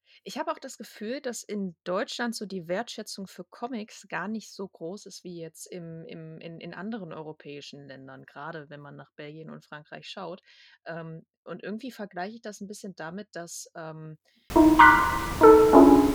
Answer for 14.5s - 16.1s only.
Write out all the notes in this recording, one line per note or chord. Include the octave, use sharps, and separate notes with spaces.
D#4 E4
A#5 C6 D6 F6 F#6 B6
D#4 A4
C#4 D4 E4 F4 G#4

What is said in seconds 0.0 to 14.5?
Ich habe auch das Gefühl, dass in Deutschland so die Wertschätzung für Comics gar nicht so groß ist wie jetzt im im in in anderen europäischen Ländern, grade wenn man nach Belgien und Frankreich schaut. Ähm, und irgendwie vergleiche ich das 'n bisschen damit, dass, ähm